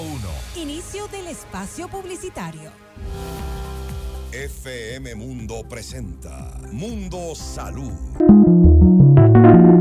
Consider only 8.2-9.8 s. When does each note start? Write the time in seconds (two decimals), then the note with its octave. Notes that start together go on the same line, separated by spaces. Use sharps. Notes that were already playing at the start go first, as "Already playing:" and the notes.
Already playing: D#4 F4
8.29 G#3
8.47 F3
8.64 D#2
8.81 F#3
9.00 C#3
9.17 A2 E4 F#4
9.35 A#3 F#4
9.44 D#4 F4
9.53 F3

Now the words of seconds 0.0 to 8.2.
Inicio del espacio publicitario. FM Mundo presenta Mundo Salud